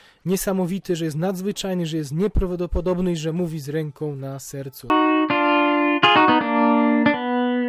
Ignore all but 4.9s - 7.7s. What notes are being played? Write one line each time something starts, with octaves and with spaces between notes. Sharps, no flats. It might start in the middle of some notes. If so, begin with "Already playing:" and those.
Already playing: D#4 F#4
D4 F4
F4 G#4
D#4 F#4
B3 D#4
A#3 D4
D4
B3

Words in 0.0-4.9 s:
niesamowity, że jest nadzwyczajny, że jest nieprawdopodobny i że mówi z ręką na sercu.